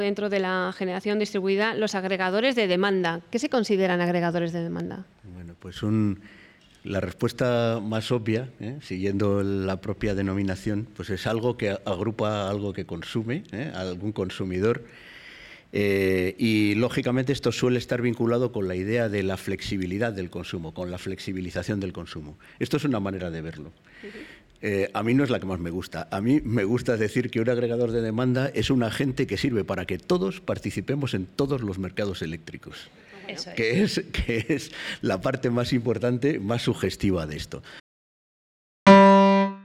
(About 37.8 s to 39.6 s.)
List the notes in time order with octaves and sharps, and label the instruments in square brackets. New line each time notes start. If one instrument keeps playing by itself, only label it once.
[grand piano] G3